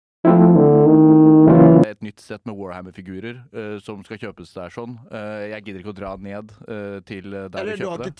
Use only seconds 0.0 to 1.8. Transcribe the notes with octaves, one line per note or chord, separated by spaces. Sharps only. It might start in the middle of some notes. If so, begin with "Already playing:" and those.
F3 A3 C4 E4
D3
D#3
C#3 E3 F#3 A#3 C#4 F4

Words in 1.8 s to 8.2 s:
det et nytt sett med Warhammer-figurer uh, som skal kjøpes der sånn. Uh, jeg gidder ikke å dra ned uh, til eh, Eller og du har det. ikke